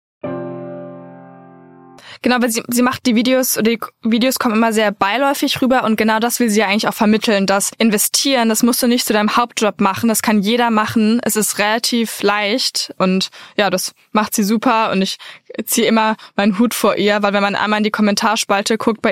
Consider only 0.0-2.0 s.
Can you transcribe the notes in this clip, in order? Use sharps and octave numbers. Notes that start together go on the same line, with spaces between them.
C3 F3 C4 D5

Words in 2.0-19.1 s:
genau, weil sie, sie macht die Videos, oder die Videos kommen immer sehr beiläufig rüber und genau das will sie ja eigentlich auch vermitteln, dass investieren, das musst du nicht zu deinem Hauptjob machen, das kann jeder machen, es ist relativ leicht und ja, das macht sie super und ich ziehe immer meinen Hut vor ihr, weil wenn man einmal in die Kommentarspalte guckt bei